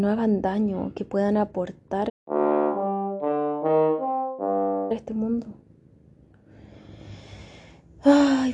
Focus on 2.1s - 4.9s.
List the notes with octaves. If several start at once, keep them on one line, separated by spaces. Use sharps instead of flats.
D2
G3
D3
D#3
C4
G2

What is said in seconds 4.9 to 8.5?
a este mundo. Ay,